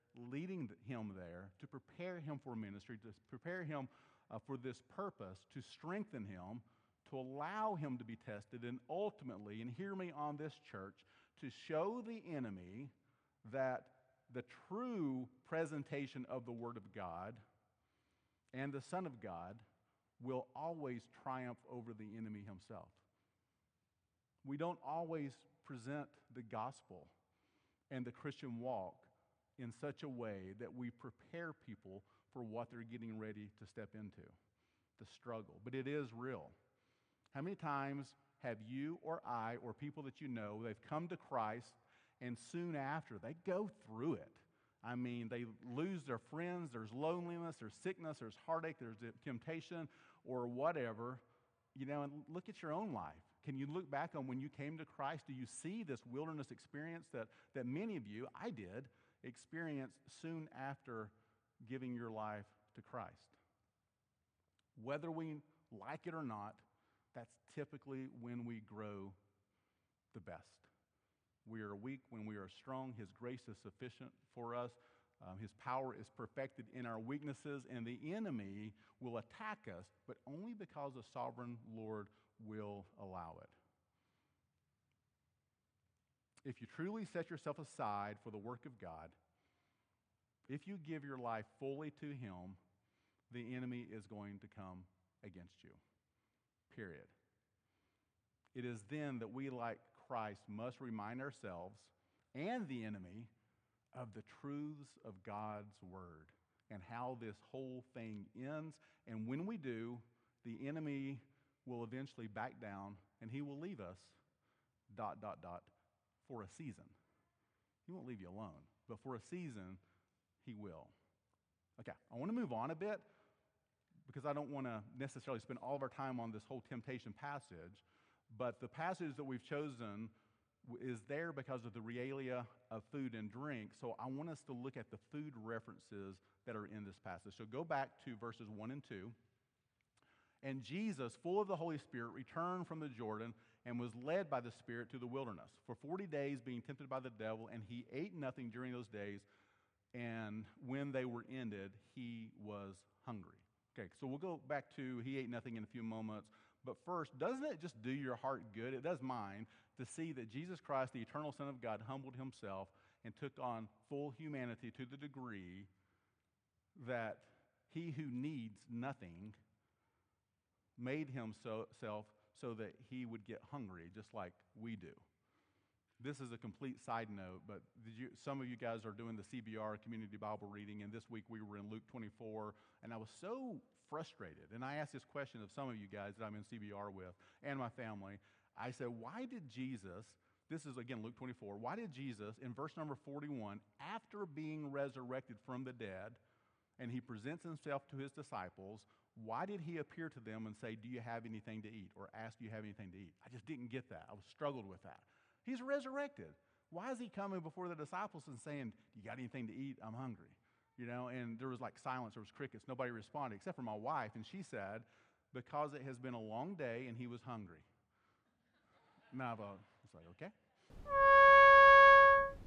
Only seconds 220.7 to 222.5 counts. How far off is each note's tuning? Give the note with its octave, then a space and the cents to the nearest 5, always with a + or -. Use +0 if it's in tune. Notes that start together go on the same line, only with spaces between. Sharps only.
C#5 -10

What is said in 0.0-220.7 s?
leading him there to prepare him for ministry, to prepare him uh, for this purpose, to strengthen him, to allow him to be tested, and ultimately, and hear me on this church, to show the enemy that the true presentation of the Word of God and the Son of God will always triumph over the enemy himself. We don't always present the gospel and the Christian walk in such a way that we prepare people for what they're getting ready to step into the struggle. But it is real. How many times have you or I or people that you know, they've come to Christ and soon after they go through it? I mean, they lose their friends, there's loneliness, there's sickness, there's heartache, there's temptation, or whatever. You know, and look at your own life. Can you look back on when you came to Christ? Do you see this wilderness experience that, that many of you, I did, experience soon after giving your life to Christ? Whether we like it or not, that's typically when we grow the best. We are weak when we are strong. His grace is sufficient for us. Um, his power is perfected in our weaknesses, and the enemy will attack us, but only because the sovereign Lord will allow it. If you truly set yourself aside for the work of God, if you give your life fully to Him, the enemy is going to come against you. Period. It is then that we, like Christ, must remind ourselves and the enemy of the truths of God's word and how this whole thing ends. And when we do, the enemy will eventually back down and he will leave us, dot, dot, dot, for a season. He won't leave you alone, but for a season, he will. Okay, I want to move on a bit because I don't want to necessarily spend all of our time on this whole temptation passage, but the passage that we've chosen is there because of the realia of food and drink. So I want us to look at the food references that are in this passage. So go back to verses 1 and 2. And Jesus, full of the Holy Spirit, returned from the Jordan and was led by the Spirit to the wilderness for 40 days, being tempted by the devil. And he ate nothing during those days. And when they were ended, he was hungry. Okay, so we'll go back to he ate nothing in a few moments. But first, doesn't it just do your heart good? It does mine to see that Jesus Christ, the eternal Son of God, humbled himself and took on full humanity to the degree that he who needs nothing made himself so that he would get hungry, just like we do. This is a complete side note, but you, some of you guys are doing the CBR Community Bible Reading, and this week we were in Luke 24, and I was so frustrated. And I asked this question of some of you guys that I'm in CBR with and my family. I said, Why did Jesus, this is again Luke 24, why did Jesus, in verse number 41, after being resurrected from the dead, and he presents himself to his disciples, why did he appear to them and say, Do you have anything to eat? or ask, Do you have anything to eat? I just didn't get that. I was struggled with that. He's resurrected. Why is he coming before the disciples and saying, You got anything to eat? I'm hungry. You know, and there was like silence, there was crickets. Nobody responded except for my wife. And she said, Because it has been a long day and he was hungry. Now I was like, Okay.